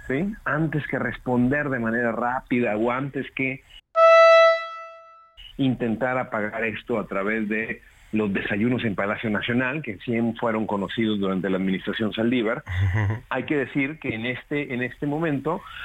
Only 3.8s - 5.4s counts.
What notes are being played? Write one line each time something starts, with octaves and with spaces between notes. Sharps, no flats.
E5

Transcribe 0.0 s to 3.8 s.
antes que responder de manera rápida o antes que